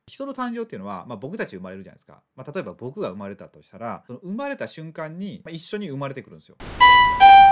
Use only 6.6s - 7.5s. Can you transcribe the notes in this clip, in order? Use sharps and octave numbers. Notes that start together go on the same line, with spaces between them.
B5
G5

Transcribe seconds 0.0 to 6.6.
人の誕生っていうのは、まあ、僕たち生まれるじゃないですか。まあ、例えば僕が生まれたとしたら、その生まれた瞬間に、まあ、一緒に生まれてくるんですよ。